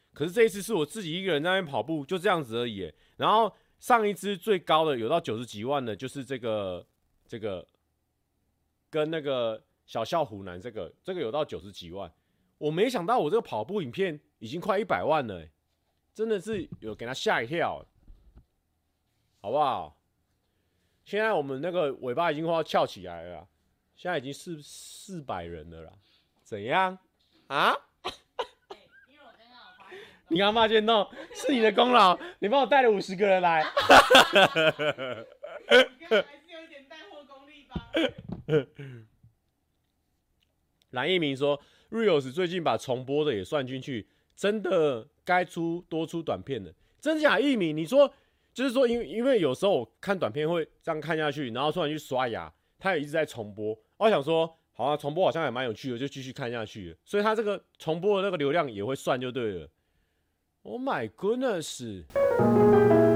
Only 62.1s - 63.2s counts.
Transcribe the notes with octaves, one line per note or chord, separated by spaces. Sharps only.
C#5
B4
A#4
A#2 G#3 G#4
G#3 G#4
A#2
G4 G5
A#2
E4 E5